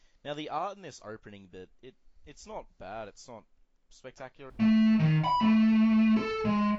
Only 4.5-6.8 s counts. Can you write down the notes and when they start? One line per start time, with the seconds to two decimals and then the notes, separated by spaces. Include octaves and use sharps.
4.60 A3
4.99 D#3
5.24 B5
5.41 A3
6.17 A4
6.45 G#3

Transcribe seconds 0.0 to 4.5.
Now the art in this opening bit, it it's not bad. It's not spectacular.